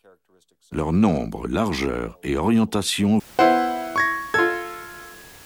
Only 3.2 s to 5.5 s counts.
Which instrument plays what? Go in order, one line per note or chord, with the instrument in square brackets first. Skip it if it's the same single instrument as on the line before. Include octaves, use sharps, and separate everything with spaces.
[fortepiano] B3 E4 C5 [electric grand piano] F#5
[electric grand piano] C#6 G#6 A#6
[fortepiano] F4 A4 [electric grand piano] G#6